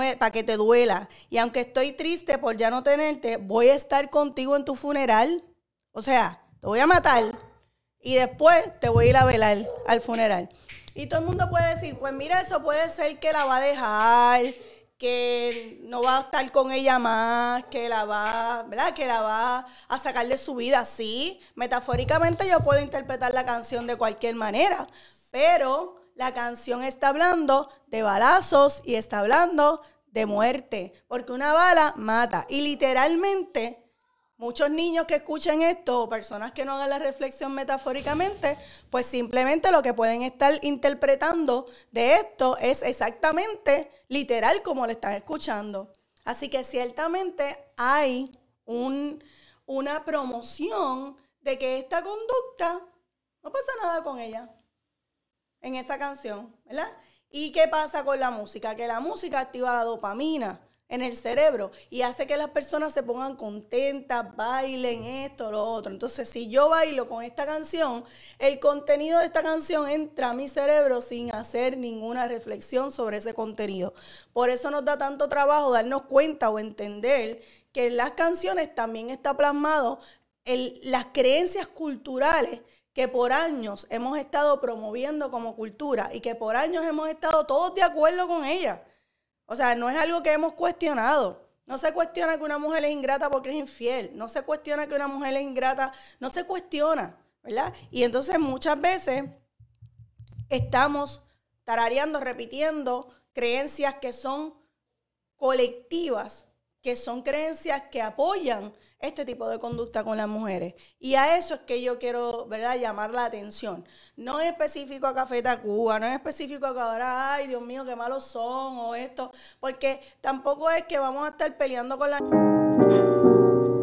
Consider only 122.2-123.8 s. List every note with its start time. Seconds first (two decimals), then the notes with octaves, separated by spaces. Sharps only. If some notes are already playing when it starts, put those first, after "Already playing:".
Already playing: C4 D#4 G#4
122.32 G#3 C4 D#4 G#4
122.77 B2 F#3 A#3 D4 G4
123.23 B2 F#3 A#3 D4 G4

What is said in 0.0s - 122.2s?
para que te duela. Y aunque estoy triste por ya no tenerte, voy a estar contigo en tu funeral. O sea, te voy a matar y después te voy a ir a velar al funeral. Y todo el mundo puede decir, pues mira, eso puede ser que la va a dejar, que no va a estar con ella más, que la va, ¿verdad? Que la va a sacar de su vida. Sí, metafóricamente yo puedo interpretar la canción de cualquier manera, pero la canción está hablando de balazos y está hablando de muerte, porque una bala mata. Y literalmente, muchos niños que escuchen esto o personas que no hagan la reflexión metafóricamente, pues simplemente lo que pueden estar interpretando de esto es exactamente literal como lo están escuchando. Así que ciertamente hay un, una promoción de que esta conducta no pasa nada con ella en esa canción, ¿verdad? ¿Y qué pasa con la música? Que la música activa la dopamina en el cerebro y hace que las personas se pongan contentas, bailen esto, lo otro. Entonces, si yo bailo con esta canción, el contenido de esta canción entra a mi cerebro sin hacer ninguna reflexión sobre ese contenido. Por eso nos da tanto trabajo darnos cuenta o entender que en las canciones también está plasmado las creencias culturales que por años hemos estado promoviendo como cultura y que por años hemos estado todos de acuerdo con ella. O sea, no es algo que hemos cuestionado. No se cuestiona que una mujer es ingrata porque es infiel. No se cuestiona que una mujer es ingrata. No se cuestiona, ¿verdad? Y entonces muchas veces estamos tarareando, repitiendo creencias que son colectivas que son creencias que apoyan este tipo de conducta con las mujeres. Y a eso es que yo quiero, ¿verdad?, llamar la atención. No es específico a Café Tacuba, no es específico a que ahora, ay, Dios mío, qué malos son, o esto, porque tampoco es que vamos a estar peleando con la